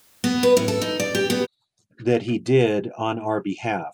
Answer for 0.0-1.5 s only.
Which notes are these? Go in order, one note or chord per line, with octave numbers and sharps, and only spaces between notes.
B3
B4
A2
A4
D#4
D5
G4
B3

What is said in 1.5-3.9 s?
that he did on our behalf.